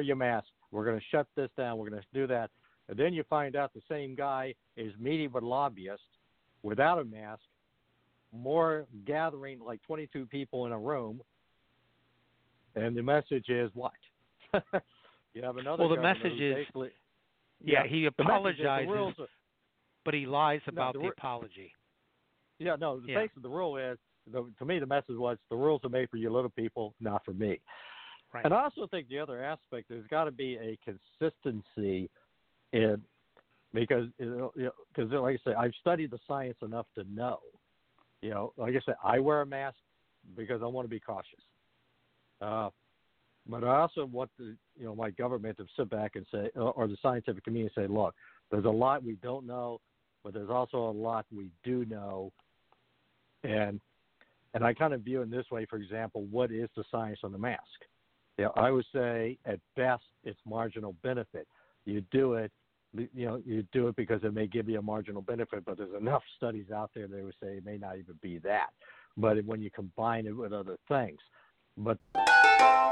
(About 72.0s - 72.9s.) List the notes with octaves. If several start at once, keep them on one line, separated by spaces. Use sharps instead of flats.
G5 A5
G#5 F#6
A4
C4 C5 E5 E6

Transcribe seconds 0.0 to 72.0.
your mask. We're going to shut this down. We're going to do that." And then you find out the same guy is meeting with lobbyists without a mask, more gathering like 22 people in a room, and the message is what? you have another. Well, the message is. basically- Yeah, he apologizes, but he lies No, about the the apology. Yeah, no. The Yeah. base of the rule is the, to me, the message was the rules are made for you little people, not for me. Right. And I also think the other aspect there's got to be a consistency in because you know, because like I say, I've studied the science enough to know. You know, like I said, I wear a mask because I want to be cautious. Uh, but I also want the you know my government to sit back and say, or the scientific community say, look, there's a lot we don't know, but there's also a lot we do know, and and I kind of view in this way. For example, what is the science on the mask? You know, I would say at best it's marginal benefit. You do it, you know, you do it because it may give you a marginal benefit, but there's enough studies out there that would say it may not even be that. But when you combine it with other things, but